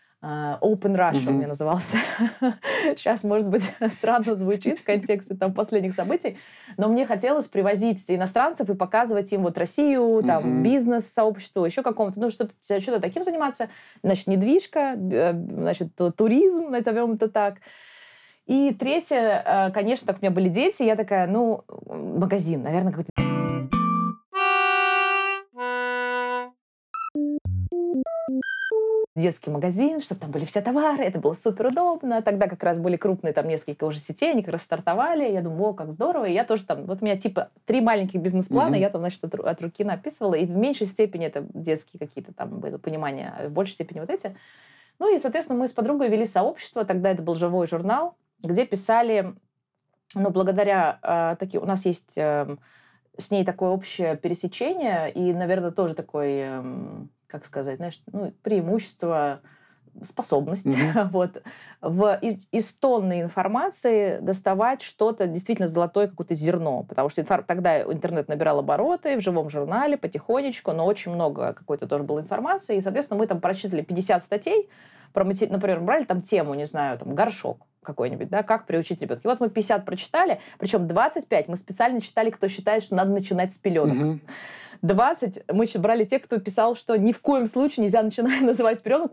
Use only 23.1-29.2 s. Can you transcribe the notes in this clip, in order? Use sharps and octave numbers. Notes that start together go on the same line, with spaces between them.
C#3 E3 G3 B3 D4
C3
F3 A3 B3 D6
F#4 G4
B3
E6
D4
F#2
F4
C4
E5
C4
G6
A4